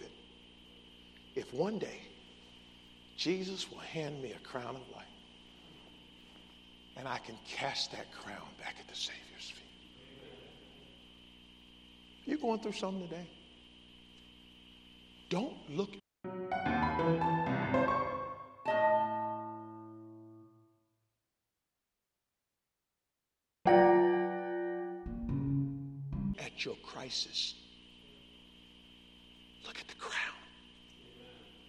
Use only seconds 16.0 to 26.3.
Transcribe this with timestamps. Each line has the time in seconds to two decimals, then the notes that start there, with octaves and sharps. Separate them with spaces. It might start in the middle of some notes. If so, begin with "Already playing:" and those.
16.24 F#3
16.52 F#5
16.66 D#2
16.82 B5
16.99 E3
17.21 A5
17.46 C2
17.62 G#1
17.74 C5
17.88 C#6
18.65 A2 D#5 A5
23.65 F#3 F4 D5 F#5 G5 A#6
25.06 A#3
25.29 C#3
26.12 G3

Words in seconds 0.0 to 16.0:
it. If one day Jesus will hand me a crown of life, and I can cast that crown back at the Savior's feet. You're going through something today. Don't look